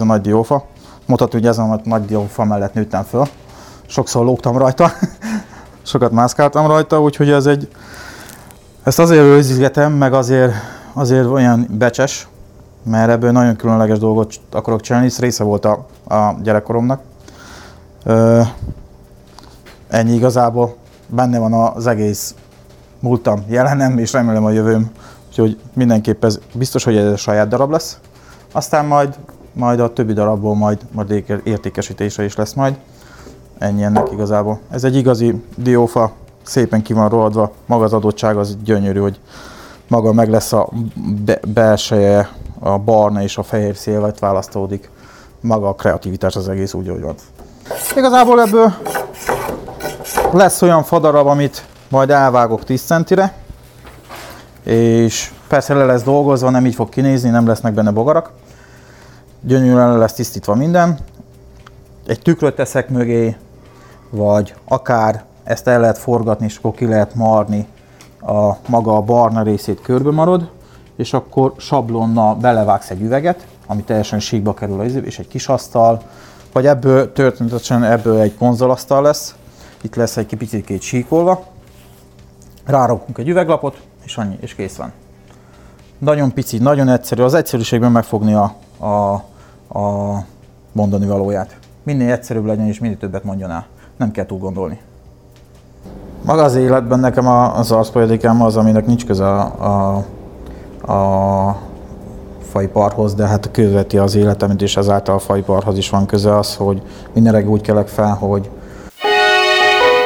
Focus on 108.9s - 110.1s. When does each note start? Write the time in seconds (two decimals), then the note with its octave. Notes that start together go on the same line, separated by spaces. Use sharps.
109.04 F#4 G#4 D#5 F#5
109.61 G#4
109.80 B4